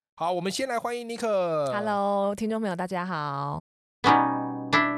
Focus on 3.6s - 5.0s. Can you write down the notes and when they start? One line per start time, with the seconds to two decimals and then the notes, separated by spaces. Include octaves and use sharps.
4.04 B2 G3 B3 C#4 D#4
4.73 D4 E4